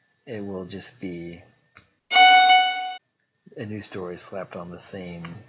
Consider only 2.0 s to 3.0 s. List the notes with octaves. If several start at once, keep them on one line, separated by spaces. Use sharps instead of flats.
F#5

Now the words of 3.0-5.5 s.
a new story slapped on the same